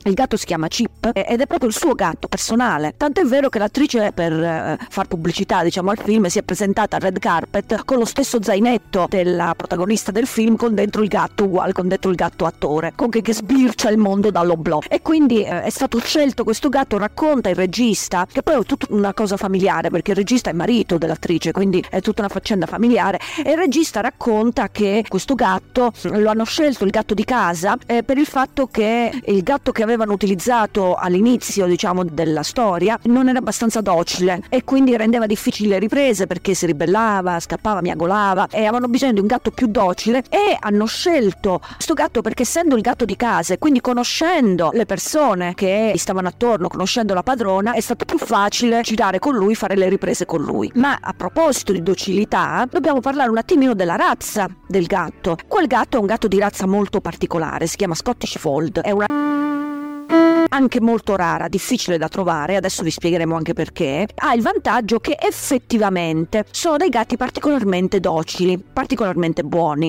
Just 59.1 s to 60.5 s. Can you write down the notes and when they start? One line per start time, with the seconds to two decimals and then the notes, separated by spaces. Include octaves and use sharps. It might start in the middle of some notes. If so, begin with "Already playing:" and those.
Already playing: D4
60.10 E4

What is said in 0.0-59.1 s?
Il gatto si chiama Chip ed è proprio il suo gatto personale. Tanto è vero che l'attrice per eh, far pubblicità diciamo al film si è presentata al red carpet con lo stesso zainetto della protagonista del film con dentro il gatto uguale, con dentro il gatto attore, con che, che sbircia il mondo dall'oblò. E quindi eh, è stato scelto questo gatto, racconta il regista, che poi è tutta una cosa familiare perché il regista è marito dell'attrice, quindi è tutta una faccenda familiare e il regista racconta che questo gatto lo hanno scelto il gatto di casa eh, per il fatto che il gatto che avevano utilizzato all'inizio diciamo della storia non era abbastanza docile e quindi rendeva difficili le riprese perché si ribellava, scappava, miagolava e avevano bisogno di un gatto più docile e hanno scelto questo gatto perché essendo il gatto di casa e quindi conoscendo le persone che gli stavano attorno, conoscendo la padrona, è stato più facile girare con lui, fare le riprese con lui. Ma a proposito di docilità, dobbiamo parlare un attimino della razza del gatto. Quel gatto è un gatto di razza molto particolare, si chiama Scottish Fold, è una